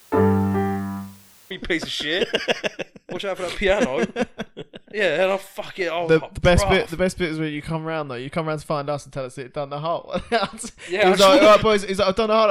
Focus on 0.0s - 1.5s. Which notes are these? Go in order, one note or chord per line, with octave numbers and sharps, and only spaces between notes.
G2 G3 A4
G4